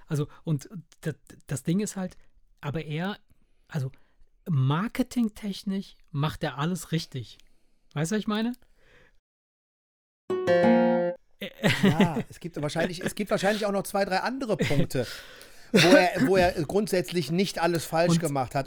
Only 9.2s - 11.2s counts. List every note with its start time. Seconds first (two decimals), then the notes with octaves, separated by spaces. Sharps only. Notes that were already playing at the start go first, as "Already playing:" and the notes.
10.30 F#4
10.47 F3
10.63 A#3 F#5 G#5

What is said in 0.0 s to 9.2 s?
Also, und das, das Ding ist halt, aber er, also marketingtechnisch macht er alles richtig. Weißt du, was ich meine?